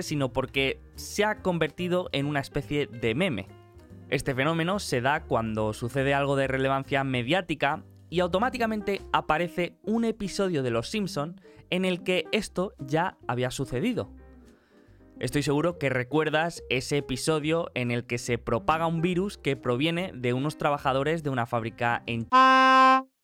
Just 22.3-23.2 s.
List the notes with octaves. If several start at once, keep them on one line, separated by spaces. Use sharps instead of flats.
C4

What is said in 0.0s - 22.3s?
sino porque se ha convertido en una especie de meme. Este fenómeno se da cuando sucede algo de relevancia mediática y automáticamente aparece un episodio de Los Simpson en el que esto ya había sucedido. Estoy seguro que recuerdas ese episodio en el que se propaga un virus que proviene de unos trabajadores de una fábrica en